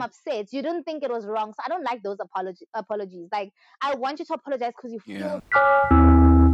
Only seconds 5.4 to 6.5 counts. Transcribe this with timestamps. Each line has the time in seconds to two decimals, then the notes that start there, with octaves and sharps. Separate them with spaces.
5.52 C#5 G#5 D6 F6 F#6 B6
5.91 D#2 C4 E4 G#5 E6